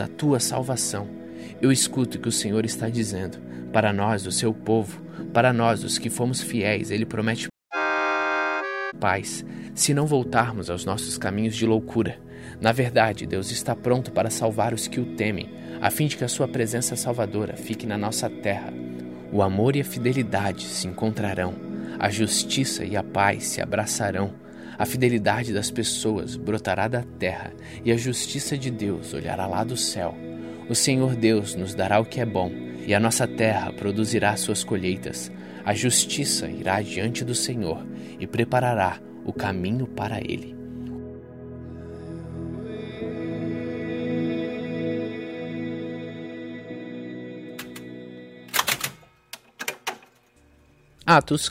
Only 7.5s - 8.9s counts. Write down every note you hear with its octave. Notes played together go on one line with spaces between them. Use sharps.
D#4 G4 C5 F5 G#5
G4 C#5 G5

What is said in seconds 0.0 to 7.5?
a tua salvação. Eu escuto o que o Senhor está dizendo. Para nós, o seu povo, para nós, os que fomos fiéis, ele promete